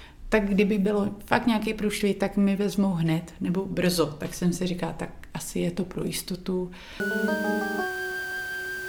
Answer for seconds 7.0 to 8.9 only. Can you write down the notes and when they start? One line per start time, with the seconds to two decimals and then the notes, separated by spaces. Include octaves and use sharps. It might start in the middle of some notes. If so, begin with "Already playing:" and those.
Already playing: G3 G#3 F#6
7.11 A3
7.28 D#4 G6
7.44 G#4
7.61 G4
7.79 F#4